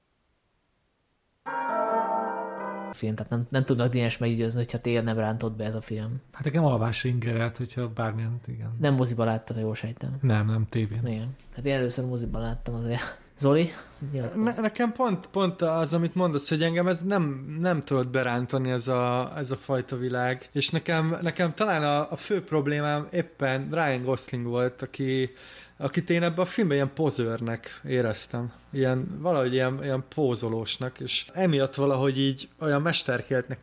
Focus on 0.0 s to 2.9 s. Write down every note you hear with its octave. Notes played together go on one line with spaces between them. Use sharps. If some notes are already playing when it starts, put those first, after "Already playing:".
C4 A#4 B4 C#5
A3 D#4 E4
G3 A3
A#4
G3 B4